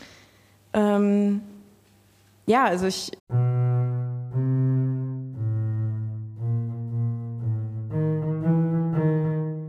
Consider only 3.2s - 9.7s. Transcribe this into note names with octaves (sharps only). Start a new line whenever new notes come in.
B2
C3
A2
A#2
A#2
A2
D#3
E3
D#3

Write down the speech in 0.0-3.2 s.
Ähm, ja, also ich